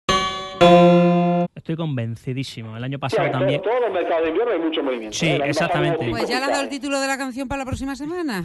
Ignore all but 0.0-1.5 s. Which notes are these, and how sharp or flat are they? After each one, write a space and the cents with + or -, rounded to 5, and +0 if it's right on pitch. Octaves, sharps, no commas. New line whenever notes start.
F#4 +35 D5 -45 C6 +0
F3 +0 F4 -40